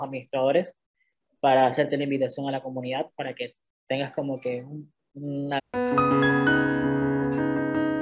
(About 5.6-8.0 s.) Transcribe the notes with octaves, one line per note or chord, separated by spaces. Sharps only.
B3
C#3
D#6
C#3
G#6
B3
D#4 F#6
B3
C#3
C#3
B3
D#4
D#4
D#4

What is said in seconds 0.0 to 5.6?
administradores para hacerte la invitación a la comunidad, para que tengas como que una